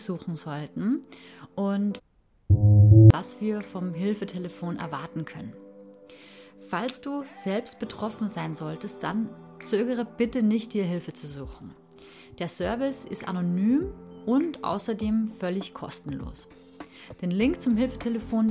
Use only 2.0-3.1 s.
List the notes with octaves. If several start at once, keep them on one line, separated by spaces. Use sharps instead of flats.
G#2
A2